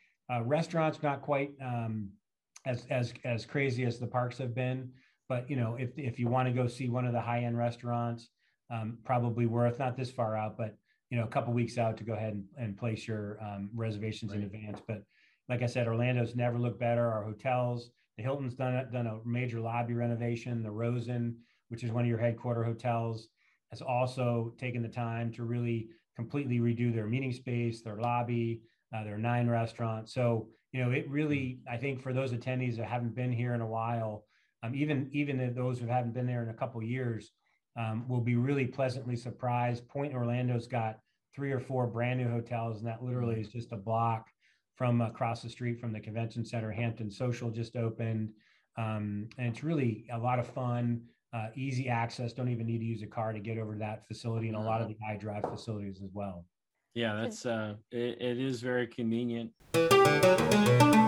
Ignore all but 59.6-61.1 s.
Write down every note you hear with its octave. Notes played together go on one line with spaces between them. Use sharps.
E3
G4
D3
F#3
D#2
G#3
B2
D4
A3